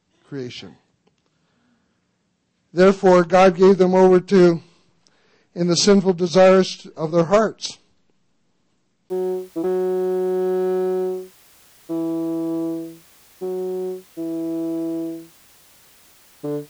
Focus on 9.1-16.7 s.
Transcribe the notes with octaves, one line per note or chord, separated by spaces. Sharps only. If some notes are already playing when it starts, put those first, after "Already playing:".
Already playing: F#3
E3
F#3
E3
F#3
E3
D3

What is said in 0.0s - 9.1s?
creation. Therefore, God gave them over to in the sinful desires of their hearts.